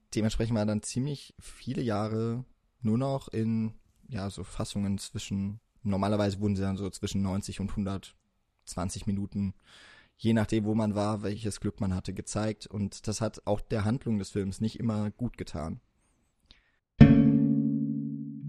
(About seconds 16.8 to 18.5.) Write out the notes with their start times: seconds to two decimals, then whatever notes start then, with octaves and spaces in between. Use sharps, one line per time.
17.01 D3 A3 A#3 C#4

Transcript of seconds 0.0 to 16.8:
dementsprechend war dann ziemlich viele Jahre nur noch in ja so Fassungen zwischen normalerweise wurden sie dann so zwischen 90 und 120 Minuten je nachdem, wo man war, welches Glück man hatte, gezeigt. Und das hat auch der Handlung des Films nicht immer gut getan.